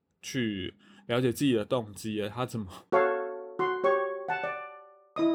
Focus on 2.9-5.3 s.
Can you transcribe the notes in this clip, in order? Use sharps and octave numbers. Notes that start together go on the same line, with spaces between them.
F#4 A4 C#5 F5 C#6
F#4 C6
G4 C#5 C#6
F#5 A5
D5
E4 D#5 D#6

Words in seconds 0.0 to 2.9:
去了解自己的动机他怎么